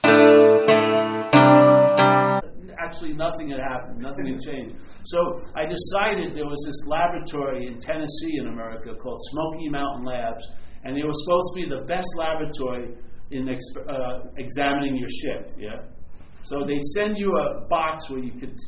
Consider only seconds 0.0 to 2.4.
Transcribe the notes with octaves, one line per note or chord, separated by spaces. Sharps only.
A2 A3 D4
A2 A3
C3 G3 D4
C3 G3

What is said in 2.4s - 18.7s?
Actually, nothing had happened. Nothing had changed. So I decided there was this laboratory in Tennessee in America called Smoky Mountain Labs and it was supposed to be the best laboratory in exp- uh, examining your ship. Yeah. So they'd send you a box where you could